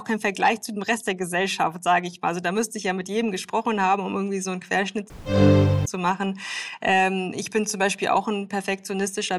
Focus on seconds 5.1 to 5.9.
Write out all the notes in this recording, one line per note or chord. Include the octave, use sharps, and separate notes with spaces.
G2 D3 C5